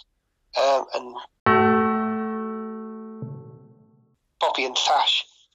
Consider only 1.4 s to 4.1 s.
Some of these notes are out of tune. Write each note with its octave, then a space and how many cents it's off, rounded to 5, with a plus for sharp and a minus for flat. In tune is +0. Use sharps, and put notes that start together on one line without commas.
A3 +0 F#4 +35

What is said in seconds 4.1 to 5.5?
Poppy and Tash,